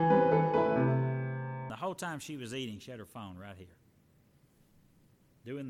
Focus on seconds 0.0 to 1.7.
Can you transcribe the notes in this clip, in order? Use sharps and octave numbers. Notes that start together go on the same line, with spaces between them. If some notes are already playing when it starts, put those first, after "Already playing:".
Already playing: E3
G3 C4 B4
E3 A4
A3 E4 B4
C3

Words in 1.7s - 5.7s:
the whole time she was eating, she had her phone right here, doing